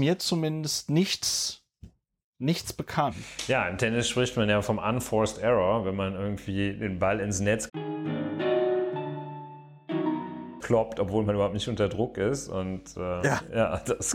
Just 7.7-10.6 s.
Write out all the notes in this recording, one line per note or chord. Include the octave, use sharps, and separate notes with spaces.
D#3 G#4
G#2 D#3 A#3 C4 D4
B1 A#2 F4 F#4 D5 D#5
D3 A5
D#3 F#3 D#4 E4
F#2 B3 A#5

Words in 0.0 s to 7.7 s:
mir zumindest nichts, nichts bekannt. Ja, im Tennis spricht man ja vom Unforced Error, wenn man irgendwie den Ball ins Netz